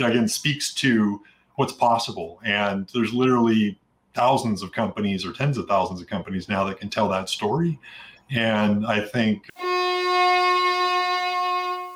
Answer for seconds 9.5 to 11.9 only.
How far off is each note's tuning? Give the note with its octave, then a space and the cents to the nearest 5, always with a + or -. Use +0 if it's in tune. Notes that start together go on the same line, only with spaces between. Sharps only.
F#4 -40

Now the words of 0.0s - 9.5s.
again speaks to what's possible. And there's literally thousands of companies or tens of thousands of companies now that can tell that story. And I think,